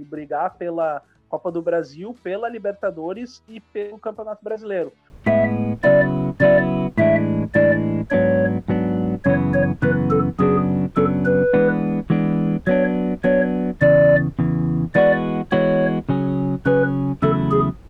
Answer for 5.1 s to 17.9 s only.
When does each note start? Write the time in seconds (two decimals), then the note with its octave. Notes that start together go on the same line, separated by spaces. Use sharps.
5.26 A2 G#3 B3 E5
5.83 C#3 F#3 B3 E4 D5
6.40 C#3 F#3 B3 E4 D5
6.98 A2 E3 G#3 D4 E5
7.54 A2 E3 G#3 D4 D5
8.11 G#2 F#3 B3 D4 C#5
8.68 G#2 F#3 B3 D4
9.25 F#2 C#3 E3 B3 C#5
9.54 C#5
9.82 F#2 C#3 E3 B3 B4
10.11 A4
10.39 F#2 C#3 F#3 B3 D4 G#4
10.96 F#2 C#3 F#3 B3 D4 A4
11.25 B4
11.53 E3 G#3 B3 D4
12.10 E3 G#3 B3 D4
12.67 F#3 B3 D4 C#5
13.24 F#3 B3 D4 C#5
13.81 E2 C#3 E3 D5
14.39 E2 C#3 E3
14.95 E3 G#3 B3 F#4 D5
15.52 E3 G#3 B3 F#4 C#5
16.09 C#3 F#3 C#4 G#4
16.66 C#3 F#3 C#4 G#4 B4
17.22 E2 C#3 F#3 A3 E4 A4
17.51 G#4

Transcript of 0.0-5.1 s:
brigar pela Copa do Brasil, pela Libertadores e pelo Campeonato Brasileiro.